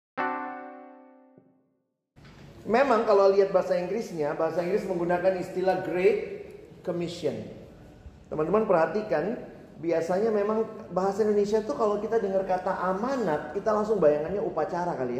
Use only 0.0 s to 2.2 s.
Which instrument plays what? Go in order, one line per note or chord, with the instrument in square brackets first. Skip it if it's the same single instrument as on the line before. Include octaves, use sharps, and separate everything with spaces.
[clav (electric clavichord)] C4 D4 F#4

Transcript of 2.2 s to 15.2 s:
Memang kalau lihat bahasa Inggrisnya, bahasa Inggris menggunakan istilah Great Commission. Teman-teman perhatikan, biasanya memang bahasa Indonesia tuh kalau kita dengar kata amanat, kita langsung bayangannya upacara kali